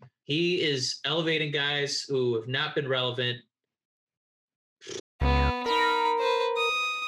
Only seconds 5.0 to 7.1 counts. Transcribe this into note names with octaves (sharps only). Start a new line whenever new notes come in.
C#2 B3
D#4 A#4 B5
B4 C5
D#6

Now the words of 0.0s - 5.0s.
He is elevating guys who have not been relevant